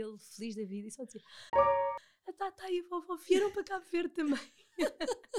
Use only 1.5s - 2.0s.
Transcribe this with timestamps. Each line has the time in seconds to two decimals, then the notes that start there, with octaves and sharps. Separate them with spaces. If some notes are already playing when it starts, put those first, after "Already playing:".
1.53 A#5
1.56 C#5
1.58 D6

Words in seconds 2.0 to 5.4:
a Tata e a vovó vieram para Cabo Verde também.